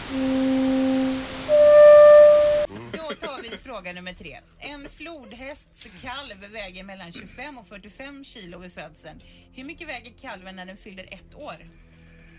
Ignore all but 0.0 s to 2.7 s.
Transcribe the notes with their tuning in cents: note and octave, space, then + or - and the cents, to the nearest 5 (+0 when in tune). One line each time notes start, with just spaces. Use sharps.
C4 +10
D5 +20